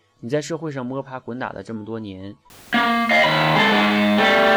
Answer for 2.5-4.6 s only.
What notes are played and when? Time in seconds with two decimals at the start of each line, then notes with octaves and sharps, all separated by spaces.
2.74 A#3
3.11 D#5 F5
3.24 D#2 B5
3.55 G#3 A4
3.72 G#2 G#3
4.18 G3 A3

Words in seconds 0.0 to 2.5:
你在社会上摸爬滚打的这么多年，